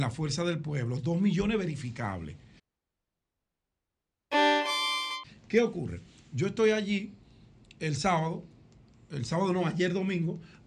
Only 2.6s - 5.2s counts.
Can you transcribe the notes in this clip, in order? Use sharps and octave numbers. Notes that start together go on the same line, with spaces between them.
D4 G4
C6 D6